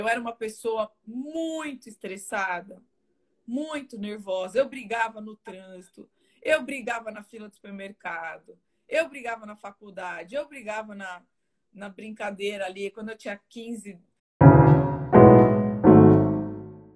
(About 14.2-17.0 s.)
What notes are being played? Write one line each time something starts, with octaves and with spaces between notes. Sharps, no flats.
E1 D2 C#3
B1 A2 G#3 B3 F#4
G#1 G#2 F#3 A3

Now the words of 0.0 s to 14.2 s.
eu era uma pessoa muito estressada, muito nervosa. Eu brigava no trânsito, eu brigava na fila do supermercado, eu brigava na faculdade, eu brigava na, na brincadeira ali. Quando eu tinha 15,